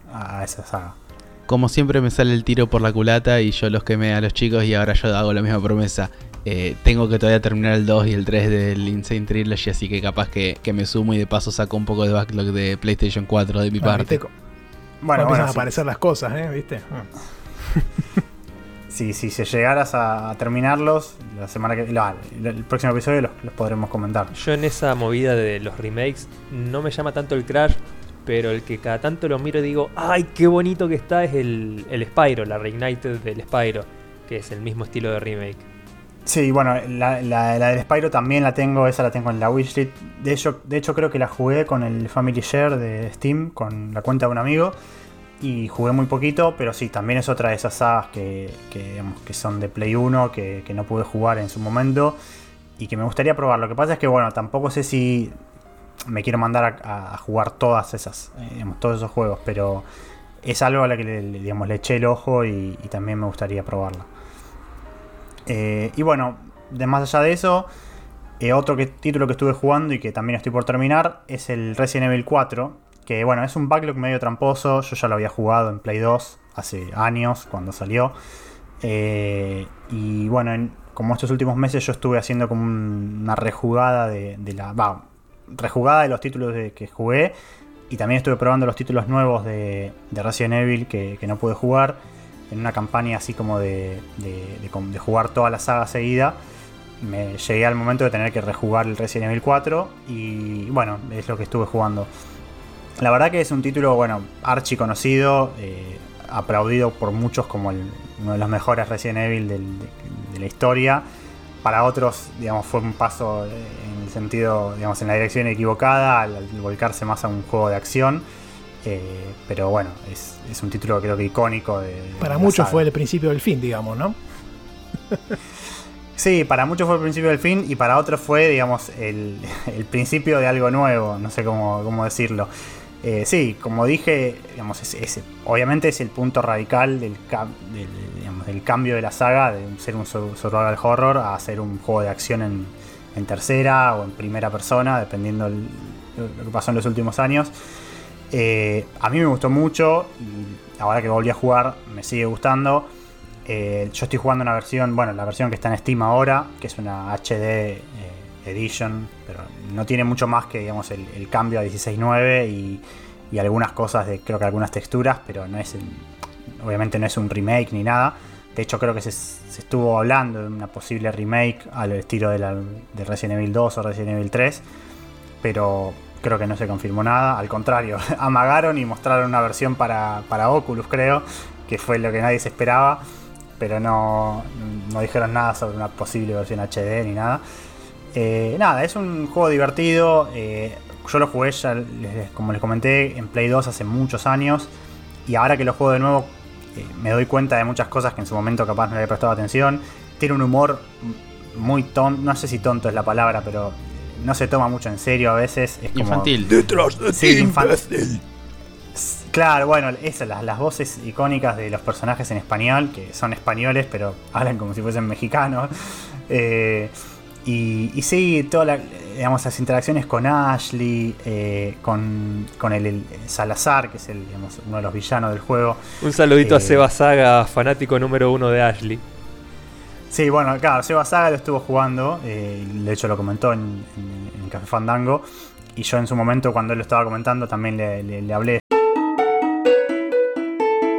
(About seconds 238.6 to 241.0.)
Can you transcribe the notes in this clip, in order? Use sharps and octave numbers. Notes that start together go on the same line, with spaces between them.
A4 A5
D#4
A4 F#5
D#4
B4 C#5
E4
B4
E4
A4
E4